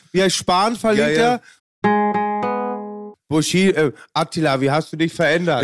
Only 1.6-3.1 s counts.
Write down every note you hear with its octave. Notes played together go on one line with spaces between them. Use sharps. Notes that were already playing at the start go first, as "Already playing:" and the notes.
G#3
G#3
B3